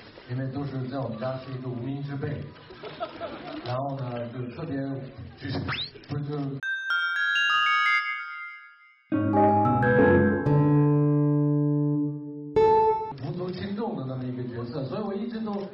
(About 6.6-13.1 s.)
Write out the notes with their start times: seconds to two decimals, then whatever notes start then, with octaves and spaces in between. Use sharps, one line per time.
6.63 G6
6.90 F6
7.16 G#6
7.35 F7
7.50 D#6
7.66 C#7
7.86 C7
9.12 G#2 C#4 D#4
9.33 G4 D#5 G#5
9.48 G#5
9.65 C#2 B2 E6
9.83 B4 G6 G#6
9.98 C#2 F#2 G#3 C#4 F4 A4
10.46 D3
12.56 A4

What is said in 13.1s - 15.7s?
无足轻重的那么一个角色，所以我一直都